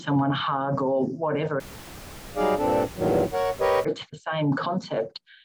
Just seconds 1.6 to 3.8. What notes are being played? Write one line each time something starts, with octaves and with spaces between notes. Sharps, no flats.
F#3 G3 D#4 G#4 D5 F5
G2 A#2 C4 D4 A4
E2 G2 A#2 D#3 F#3
A#4 C#5 F#5
G4 A#4 B4 C#5 D#5